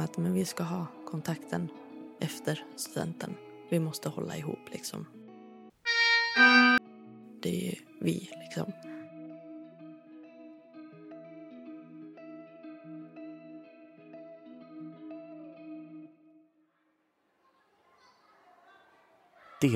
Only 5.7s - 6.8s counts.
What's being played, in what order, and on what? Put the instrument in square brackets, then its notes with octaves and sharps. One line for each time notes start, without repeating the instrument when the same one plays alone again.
[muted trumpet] A#4
[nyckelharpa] B3 [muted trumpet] G5